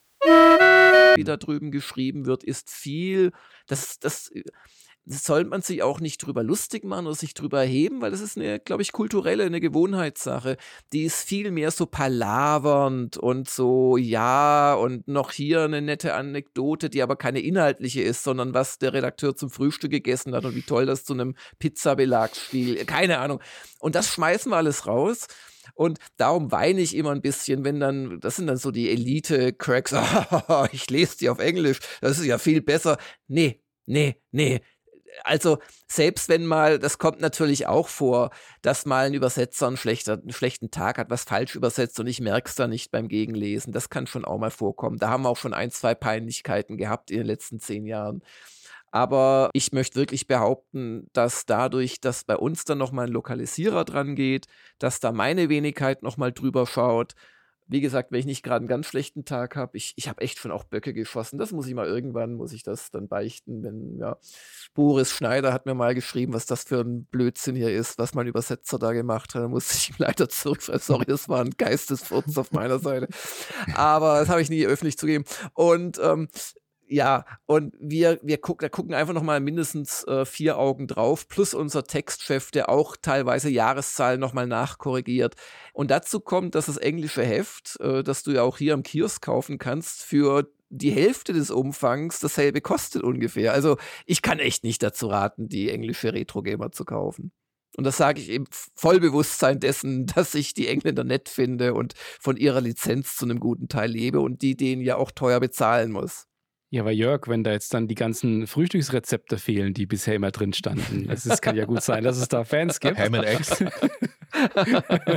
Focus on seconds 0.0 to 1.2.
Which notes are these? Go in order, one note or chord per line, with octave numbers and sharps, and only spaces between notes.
C#5
E4 D#5
D#5
F#4 E5
D#5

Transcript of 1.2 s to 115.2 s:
wie da drüben geschrieben wird, ist viel, das, das, soll man sich auch nicht drüber lustig machen oder sich drüber erheben, weil das ist eine, glaube ich, kulturelle, eine Gewohnheitssache. Die ist viel mehr so palavernd und so, ja, und noch hier eine nette Anekdote, die aber keine inhaltliche ist, sondern was der Redakteur zum Frühstück gegessen hat und wie toll das zu einem Pizzabelagsspiel, keine Ahnung. Und das schmeißen wir alles raus. Und darum weine ich immer ein bisschen, wenn dann, das sind dann so die Elite-Cracks, ich lese die auf Englisch, das ist ja viel besser. Nee, nee, nee, also selbst wenn mal, das kommt natürlich auch vor, dass mal ein Übersetzer einen, schlechter, einen schlechten Tag hat, was falsch übersetzt und ich merk's da nicht beim Gegenlesen. Das kann schon auch mal vorkommen. Da haben wir auch schon ein, zwei Peinlichkeiten gehabt in den letzten zehn Jahren. Aber ich möchte wirklich behaupten, dass dadurch, dass bei uns dann nochmal ein Lokalisierer dran geht, dass da meine Wenigkeit nochmal drüber schaut, wie gesagt, wenn ich nicht gerade einen ganz schlechten Tag habe, ich, ich habe echt schon auch Böcke geschossen. Das muss ich mal irgendwann, muss ich das dann beichten, wenn, ja. Boris Schneider hat mir mal geschrieben, was das für ein Blödsinn hier ist, was mein Übersetzer da gemacht hat. Da musste ich ihm leider zurück. Sorry, das war ein Geistesfurz auf meiner Seite. Aber das habe ich nie öffentlich zugeben. Und ähm, ja, und wir, wir gucken, da gucken einfach noch mal mindestens äh, vier Augen drauf, plus unser Textchef, der auch teilweise Jahreszahlen noch mal nachkorrigiert. Und dazu kommt, dass das englische Heft, äh, das du ja auch hier am Kiosk kaufen kannst, für die Hälfte des Umfangs dasselbe kostet ungefähr. Also ich kann echt nicht dazu raten, die englische Retro-Gamer zu kaufen. Und das sage ich im Vollbewusstsein dessen, dass ich die Engländer nett finde und von ihrer Lizenz zu einem guten Teil lebe und die denen ja auch teuer bezahlen muss. Ja, aber Jörg, wenn da jetzt dann die ganzen Frühstücksrezepte fehlen, die bisher immer drin standen, es ist, kann ja gut sein, dass es da Fans gibt. Ham and Eggs.